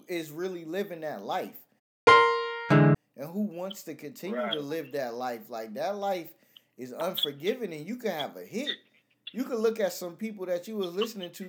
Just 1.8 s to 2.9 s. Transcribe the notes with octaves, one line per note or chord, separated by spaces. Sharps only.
A#4 C6
D3 E3 G#3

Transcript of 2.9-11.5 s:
And who wants to continue right. to live that life. Like that life is unforgiving, and you can have a hit. You can look at some people that you was listening to